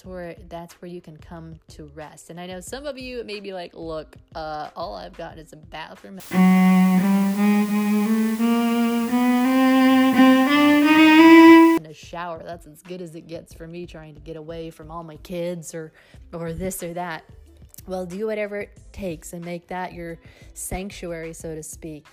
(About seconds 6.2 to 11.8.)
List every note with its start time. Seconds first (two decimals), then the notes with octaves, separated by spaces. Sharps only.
6.31 F#3
7.00 G3
7.36 G#3
7.70 G#3
8.05 A3
8.40 A#3
9.10 B3
9.45 C4
10.14 C4
10.49 D4
10.84 D#4
11.18 E4